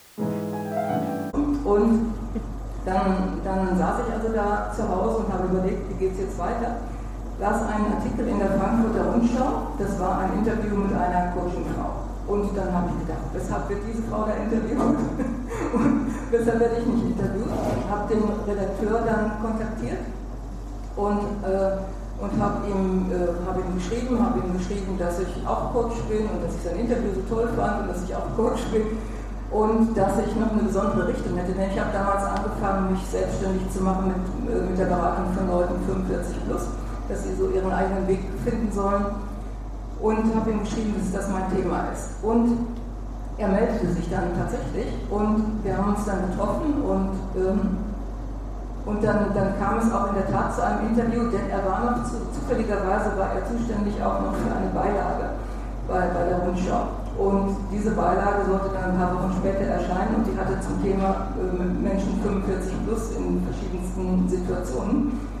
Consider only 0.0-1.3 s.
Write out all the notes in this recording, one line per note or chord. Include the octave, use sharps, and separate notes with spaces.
G#2 E3 G#3
G#5
G5
E5
F5
G5
G2 E3 A3 C#4 F#5
G5